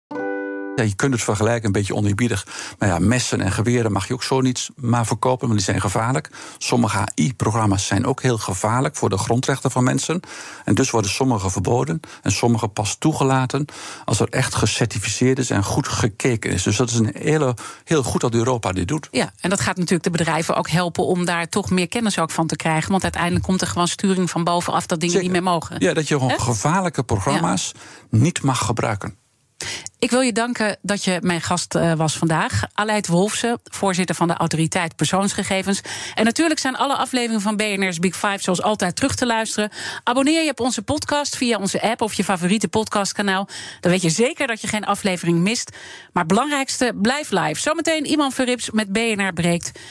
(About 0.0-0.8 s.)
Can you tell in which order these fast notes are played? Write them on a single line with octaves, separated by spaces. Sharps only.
D4 B4 G4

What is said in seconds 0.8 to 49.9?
En je kunt het vergelijken, een beetje oneerbiedig. Maar ja, messen en geweren mag je ook zo niet maar verkopen, want die zijn gevaarlijk. Sommige AI-programma's programma's zijn ook heel gevaarlijk voor de grondrechten van mensen. En dus worden sommige verboden en sommige pas toegelaten als er echt gecertificeerd is en goed gekeken is. Dus dat is een hele, heel goed dat Europa dit doet. Ja, en dat gaat natuurlijk de bedrijven ook helpen om daar toch meer kennis ook van te krijgen. Want uiteindelijk komt er gewoon sturing van bovenaf dat dingen niet meer mogen. Ja, dat je gewoon gevaarlijke programma's niet mag gebruiken. Ik wil je danken dat je mijn gast uh, was vandaag. Aleid Wolfsen, voorzitter van de Autoriteit Persoonsgegevens. En natuurlijk zijn alle afleveringen van BNR's Big Five zoals altijd terug te luisteren. Abonneer je op onze podcast via onze app of je favoriete podcastkanaal. Dan weet je zeker dat je geen aflevering mist. Maar het belangrijkste, blijf live. Zometeen iemand Verrips met BNR breekt.